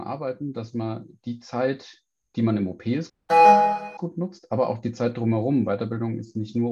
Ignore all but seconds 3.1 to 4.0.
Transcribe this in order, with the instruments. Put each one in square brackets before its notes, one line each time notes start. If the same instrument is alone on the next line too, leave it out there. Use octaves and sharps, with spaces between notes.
[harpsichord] E3 [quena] G#5
[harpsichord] G#3